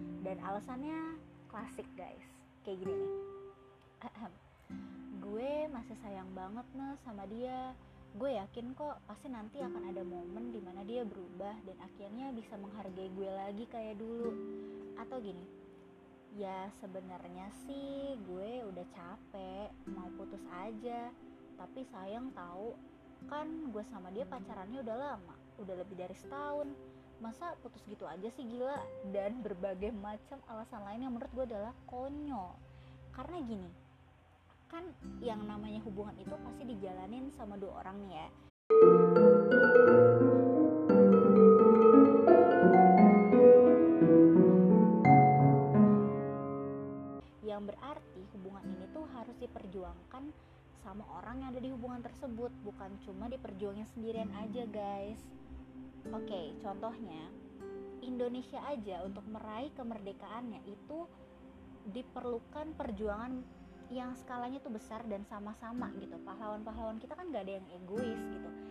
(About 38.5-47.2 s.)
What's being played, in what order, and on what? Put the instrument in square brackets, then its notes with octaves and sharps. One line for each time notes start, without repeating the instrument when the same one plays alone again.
[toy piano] A4
[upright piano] F3 [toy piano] A#4
[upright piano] G#3 [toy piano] B4
[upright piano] B3 [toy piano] C5
[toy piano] B4
A#4
[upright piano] A#2 [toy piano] B4
[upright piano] C4
D#4
[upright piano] G3 [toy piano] B4
[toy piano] A#4
[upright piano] G3
[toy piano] A4
[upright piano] A3 [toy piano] A#4
[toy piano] A4
A#4
[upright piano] C#4
[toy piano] A#4
[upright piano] F4 [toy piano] B4
[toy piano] C5
[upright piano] F#3
[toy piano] F#5
[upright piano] G#3 [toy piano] G5
[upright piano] B3
E4
E3
F#3
A3
[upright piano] C#3 [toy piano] F#5
[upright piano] C#3
G#3